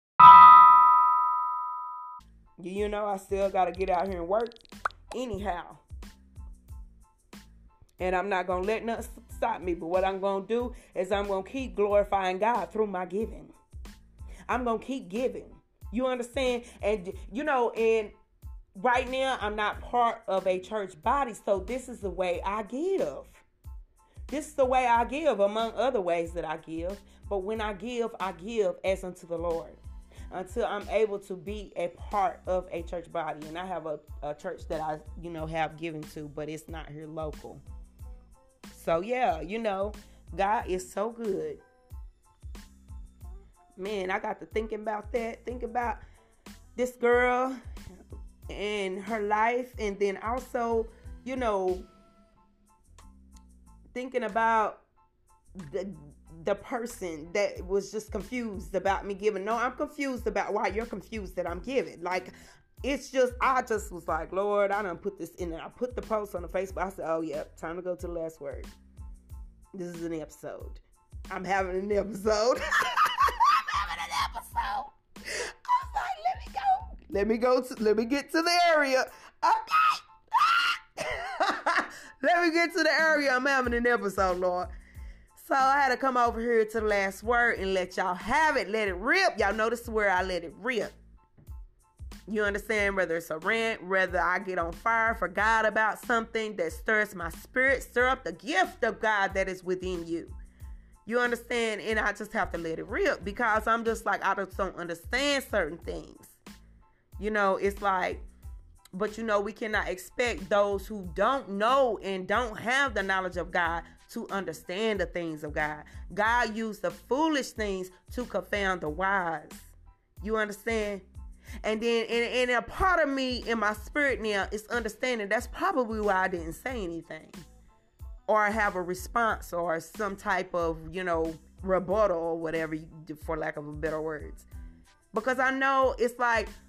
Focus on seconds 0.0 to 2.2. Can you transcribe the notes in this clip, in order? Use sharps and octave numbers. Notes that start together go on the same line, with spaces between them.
B5 D#6 E6